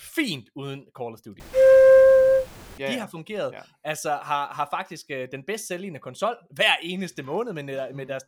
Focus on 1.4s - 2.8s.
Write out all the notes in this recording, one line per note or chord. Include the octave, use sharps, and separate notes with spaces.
C5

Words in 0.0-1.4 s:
fint uden Call of Duty.